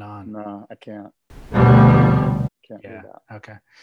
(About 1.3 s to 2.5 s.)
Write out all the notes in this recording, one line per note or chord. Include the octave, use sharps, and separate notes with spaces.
F1 D2 B2 F3 G3 B3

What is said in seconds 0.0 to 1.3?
on. No, I can't.